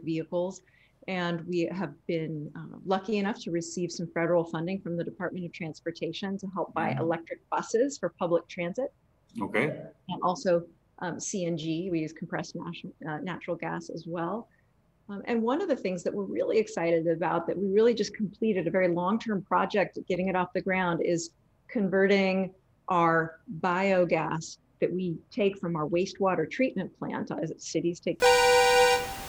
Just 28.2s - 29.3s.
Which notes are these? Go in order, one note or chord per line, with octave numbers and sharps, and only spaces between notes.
B4 G5 A#5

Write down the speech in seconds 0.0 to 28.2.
vehicles. And we have been uh, lucky enough to receive some federal funding from the department of transportation to help buy mm-hmm. electric buses for public transit. Okay. And also um, cng we use compressed natural, uh, natural gas as well. Um, and one of the things that we're really excited about that we really just completed a very long-term project getting it off the ground is converting our biogas that we take from our wastewater treatment plant as cities take